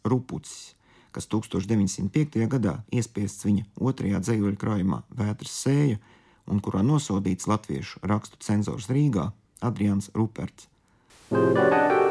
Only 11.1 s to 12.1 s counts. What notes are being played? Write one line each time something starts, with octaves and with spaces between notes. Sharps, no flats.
A2 C3 F3 G#4 C5
C#4 F#4 G4 B4 D5
D4 D#5 F#5 G#5 A5
F#4 G4 A4 A#4 G5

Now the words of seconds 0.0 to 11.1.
rupucis, kas 1905. gadā iespiests viņa otrajā dzīsļu krājumā Vētras sēja, un kurā nosodīts latviešu rakstu cenzors Rīgā Adrians Ruperts.